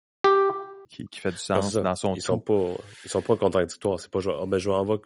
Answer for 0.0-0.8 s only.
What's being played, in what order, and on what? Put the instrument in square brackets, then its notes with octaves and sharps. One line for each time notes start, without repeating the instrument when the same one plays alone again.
[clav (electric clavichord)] G4